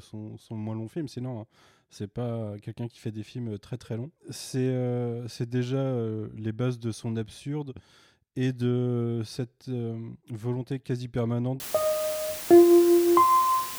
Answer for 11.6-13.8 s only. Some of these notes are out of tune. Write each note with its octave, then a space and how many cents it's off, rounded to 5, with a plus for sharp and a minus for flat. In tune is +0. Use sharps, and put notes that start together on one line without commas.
D#5 -10
F4 -20
C6 -15